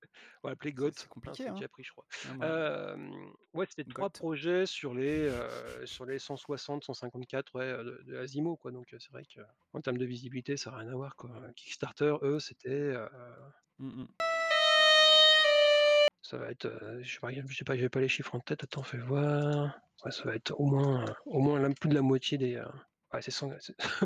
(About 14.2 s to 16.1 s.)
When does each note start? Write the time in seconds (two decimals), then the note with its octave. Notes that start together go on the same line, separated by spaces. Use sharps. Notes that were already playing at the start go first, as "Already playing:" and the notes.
Already playing: E5
14.51 D#5
15.44 D5